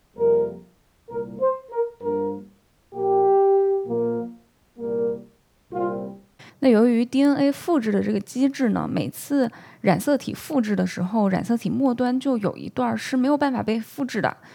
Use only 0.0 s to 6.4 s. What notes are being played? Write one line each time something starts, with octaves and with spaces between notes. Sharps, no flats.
F2 C3 G3 A#3 A#4
C2 A#2 A#3 A#4
C5
A#4
G2 F3 A#3 A#4
A#2 F3 A#3 G4
A#2 F3 A#3
C2 A#2 G3 A#3
C2 A#2 G3 C4 F4